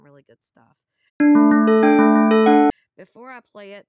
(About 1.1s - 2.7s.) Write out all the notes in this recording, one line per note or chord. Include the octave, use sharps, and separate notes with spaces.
D4
A3
A3
A4
D4 G5
A3
A3
A4
D4 F#5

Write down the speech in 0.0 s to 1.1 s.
really good stuff.